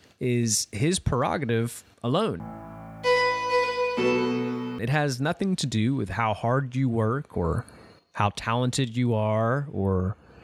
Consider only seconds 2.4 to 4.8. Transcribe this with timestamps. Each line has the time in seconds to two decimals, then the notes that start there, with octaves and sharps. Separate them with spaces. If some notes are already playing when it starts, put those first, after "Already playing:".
Already playing: A1 A2 E3
3.04 B4
3.50 B4
3.97 B2 F#3 B3 F#4 A4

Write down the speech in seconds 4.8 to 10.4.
It has nothing to do with how hard you work or how talented you are or